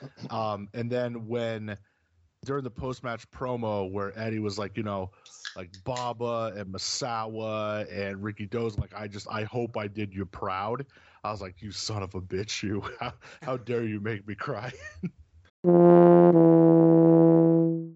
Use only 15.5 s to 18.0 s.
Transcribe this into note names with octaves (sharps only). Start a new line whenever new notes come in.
F3
E3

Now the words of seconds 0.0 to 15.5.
Um, and then when during the post match promo where Eddie was like, you know, like Baba and Misawa and Ricky Doze, like I just I hope I did you proud. I was like, you son of a bitch, you! How, how dare you make me cry?